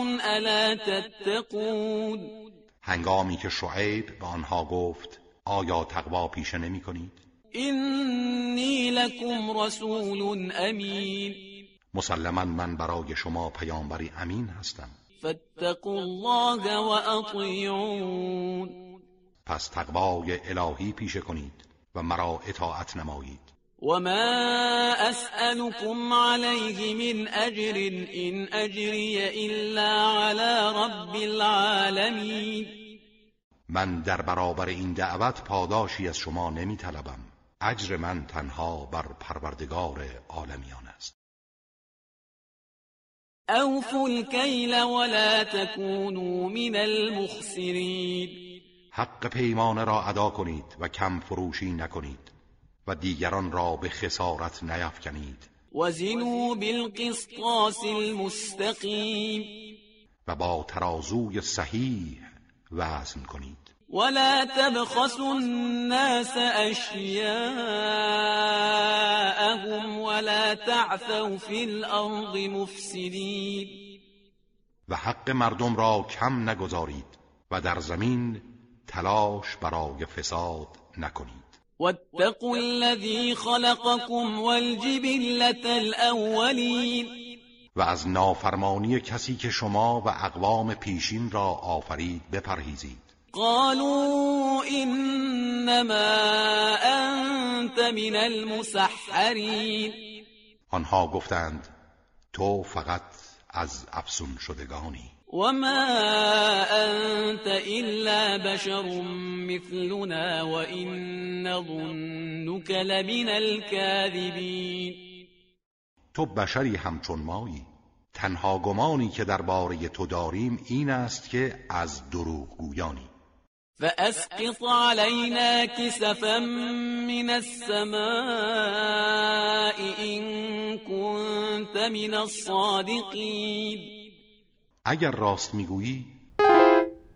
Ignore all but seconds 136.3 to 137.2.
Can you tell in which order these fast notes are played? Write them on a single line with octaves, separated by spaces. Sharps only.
G#4 G5 F4 E4 C5